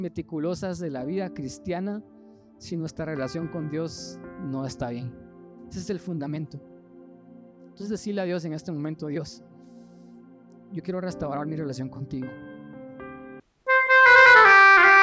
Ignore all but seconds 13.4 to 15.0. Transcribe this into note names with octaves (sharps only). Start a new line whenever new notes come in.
C5
C5
B4
C5
B4
A4
G4
F4
G4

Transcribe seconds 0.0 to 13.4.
meticulosas de la vida cristiana si nuestra relación con Dios no está bien. Ese es el fundamento. Entonces decirle a Dios en este momento, Dios, yo quiero restaurar mi relación contigo.